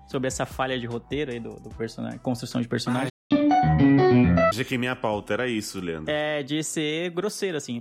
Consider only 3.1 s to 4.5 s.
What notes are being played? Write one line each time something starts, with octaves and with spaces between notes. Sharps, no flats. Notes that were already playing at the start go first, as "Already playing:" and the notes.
D4
F#5
D#2
C#3
F#4
B2
F2
E5